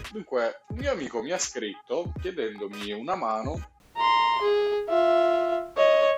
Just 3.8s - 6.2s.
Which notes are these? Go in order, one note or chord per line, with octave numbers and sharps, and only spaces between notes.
A#5 C6
G#4
F4 E5
C#5 D#5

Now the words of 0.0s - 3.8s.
Dunque, un mio amico mi ha scritto chiedendomi una mano